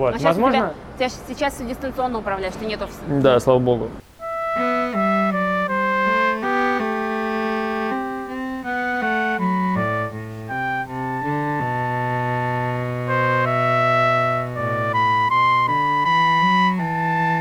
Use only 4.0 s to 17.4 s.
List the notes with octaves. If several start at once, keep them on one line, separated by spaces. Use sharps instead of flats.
E5
B3
G3 E5
F#3 D5
G3 C5
A3
B3 G4
A3 G4
C4
C4
B3 F#5
A3 F#5
F#3 B5
A2 D5
A2
C3 G5
C3 A5
D3
B2
C5
E5
A2 D5
B5
B2 C6
D3 B5
E3 B5
F#3
E3 A5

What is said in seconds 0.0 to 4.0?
Вот. А сейчас Возможно, у тебя, тебя сейчас все дистанционно управляешь, ты нет офиса. да, слава богу.